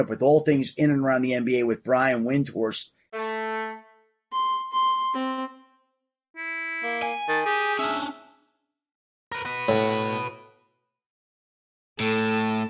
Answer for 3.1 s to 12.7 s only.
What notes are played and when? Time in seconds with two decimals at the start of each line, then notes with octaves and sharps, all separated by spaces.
3.14 A3
4.32 C6
4.72 C6
5.14 C4
6.37 E4
6.83 A#3
7.02 G#5
7.28 D#3 A5
7.46 G4 G#4
7.79 C#4 D4 E5
9.32 A#4 B4
9.45 F#4 B4
9.68 A2
12.00 A2 A4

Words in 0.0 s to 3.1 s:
up with all things in and around the NBA with Brian Windhorst